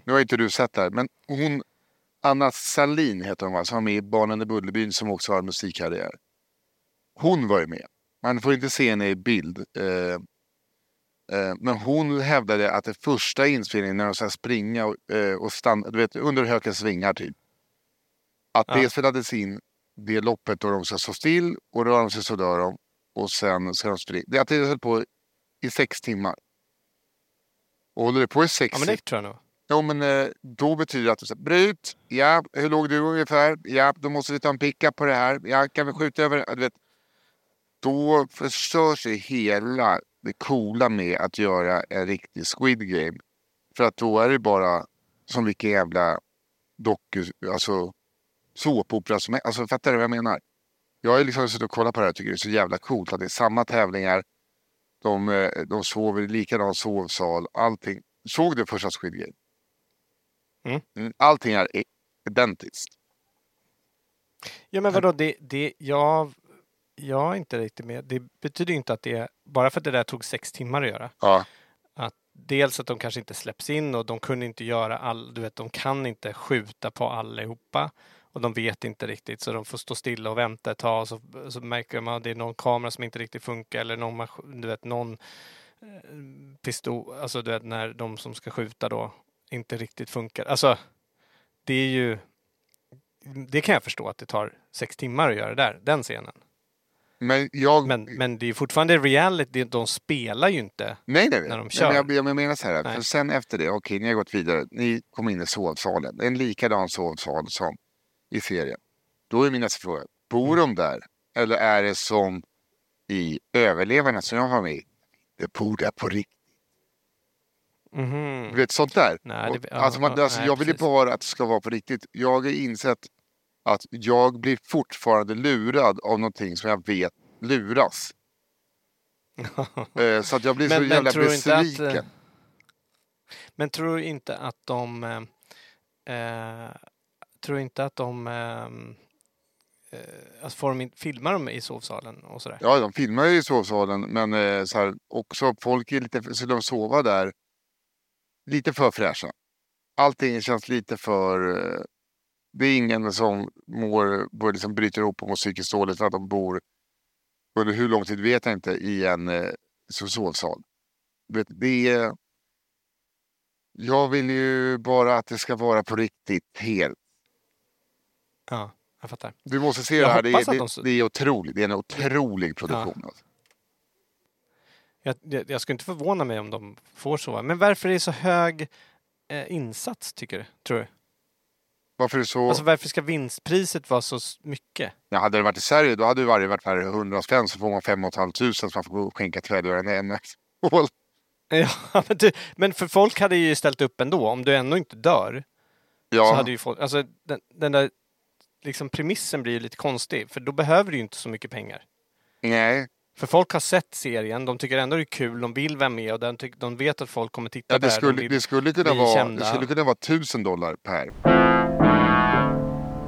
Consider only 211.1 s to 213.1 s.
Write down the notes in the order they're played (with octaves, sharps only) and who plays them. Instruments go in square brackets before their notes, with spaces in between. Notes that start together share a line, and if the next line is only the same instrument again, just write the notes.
[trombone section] B2 [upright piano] E3 A3 C4 F4
[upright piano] G#2 E3 A3 D4 [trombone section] B2
[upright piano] D3 A3 C4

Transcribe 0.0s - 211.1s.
Nu har inte du sett det här, men hon Anna Salin heter hon va, som var med i Barnen i Bullerbyn som också har en musikkarriär. Hon var ju med. Man får inte se henne i bild. Eh, eh, men hon hävdade att det första inspelningen när de ska springa och, eh, och stanna, du vet under höga svingar typ. Att Ja. det spelades in det loppet då de ska stå still och rör de sig så dör de. Och sen ska de springa. Det är att det höll på i sex timmar. Och håller det på i sex Ja, men det tror jag nog. Jo men eh, då betyder det att du säger bryt. Ja, hur låg du ungefär? Ja, då måste vi ta en pickup på det här. Ja, kan vi skjuta över? Du vet, då förstörs ju hela det coola med att göra en riktig Squid Game. För att då är det bara som vilken jävla doku, alltså såpopera som helst. Alltså fattar du vad jag menar? Jag har ju liksom suttit och kollat på det här och tycker det är så jävla coolt att det är samma tävlingar. De, eh, de sover i likadan sovsal, allting. Såg du första Squid Game? Mm. Mm, Allting är identiskt. Ja, men vadå, det, det, jag, jag är inte riktigt med. Det betyder inte att det, bara för att det där tog sex timmar att göra, Ja, att dels att de kanske inte släpps in och de kunde inte göra all, du vet, de kan inte skjuta på allihopa. Och de vet inte riktigt så de får stå stilla och vänta ett tag. Så, så märker de att det är någon kamera som inte riktigt funkar eller någon, du vet, någon eh, pistol, alltså du vet när de som ska skjuta då inte riktigt funkar. Alltså det är ju det kan jag förstå att det tar sex timmar att göra det där, den scenen. Men jag... Men, men det är fortfarande reality, de spelar ju inte. nej, nej, när de nej. kör. Men jag, jag menar så här, Nej. för sen efter det, okej, ni har gått vidare, ni kom in i sovsalen. En likadan sovsal som i serien. Då är min nästa fråga, bor de där? Eller är det som i Överlevarna som jag var med i? Det bor där på riktigt. Mhm. Du vet, sånt där. Nej, det- alltså, man, alltså, nej, jag vill ju bara att det ska vara på riktigt. Jag har insett att jag blir fortfarande lurad av någonting som jag vet luras. Eh, så att jag blir så Men- men jävla inte att, besviken. eh, Men tror du inte att de eh, eh, tror inte att de eh, eh, alltså får de filmar de i sovsalen och sådär? Ja, de filmar ju i sovsalen, men eh, så här, också folk är lite, så de sova där lite för fräscha. Allting känns lite för... Eh, det är ingen som mår, liksom bryter ihop och mår psykiskt dåligt för att de bor, under hur lång tid vet jag inte, i en eh, sovsal. Vet, det är... Jag vill ju bara att det ska vara på riktigt helt. Ja, jag fattar. Du måste se Jag det här, det är, det, de det är otroligt. Det är en otrolig produktion. Alltså. Jag, jag, jag skulle inte förvåna mig om de får sova. Men varför är det så hög eh, insats tycker du? Tror du? Varför är så... Alltså varför ska vinstpriset vara så mycket? Ja, hade det varit i Sverige då hade det varje varit värre 100 spänn så får man 5 500 så man får skänka till välgörande ändamål. Ja, men, du, men för folk hade ju ställt upp ändå. Om du ändå inte dör så Ja, hade ju folk, alltså den, den där liksom premissen blir ju lite konstig. För då behöver du ju inte så mycket pengar. nej. För folk har sett serien, de tycker ändå det är kul, de vill vara med och de, de vet att folk kommer titta Ja, där. det, de skulle, vill det, skulle kunna vara, kända. det skulle kunna vara 1000 dollar per.